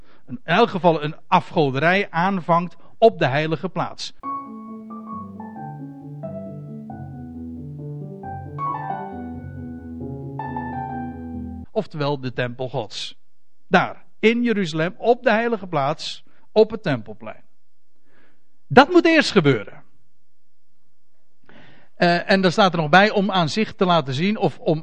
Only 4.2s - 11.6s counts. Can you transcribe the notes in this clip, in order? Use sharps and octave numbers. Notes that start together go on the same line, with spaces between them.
C#4 C#6
A3
A3
A3 D6
C#6
G2
A3
A5
D3 G5
C#4
D3
G2 E5
D3
A3
F#1 F#5
E2
E2
D3
D3
G3
F#1 G5
D3
C#6
D3 B5
A5
G5
G3 F#5
E2
F#1
E2
E2
C#3
C#3
A5
E2
A5
C#3
G5
E2 G5
E2
E1